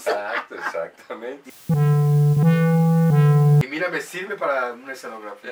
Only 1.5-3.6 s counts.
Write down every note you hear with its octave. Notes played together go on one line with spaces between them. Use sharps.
E3
D3
D3
E3
D3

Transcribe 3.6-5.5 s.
Y mira, me sirve para una escenografía.